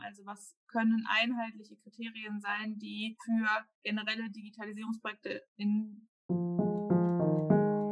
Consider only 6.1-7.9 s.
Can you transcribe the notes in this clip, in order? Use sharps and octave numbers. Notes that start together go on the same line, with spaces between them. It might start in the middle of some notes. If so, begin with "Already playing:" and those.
F3
G#3
F3
D#3
G#3